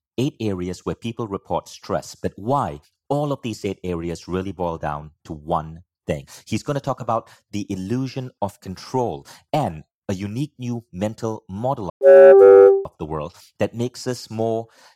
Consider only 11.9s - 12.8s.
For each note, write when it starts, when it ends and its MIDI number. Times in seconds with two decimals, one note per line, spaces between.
12.04 12.79 67
12.04 12.31 73
12.40 12.67 71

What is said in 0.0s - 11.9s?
eight areas where people report stress, but why all of these eight areas really boil down to one thing. He's going to talk about the illusion of control and a unique new mental model